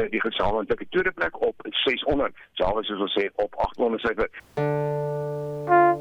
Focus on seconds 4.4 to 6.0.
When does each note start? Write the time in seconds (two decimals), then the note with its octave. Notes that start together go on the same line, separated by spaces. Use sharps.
4.57 D3
5.69 F4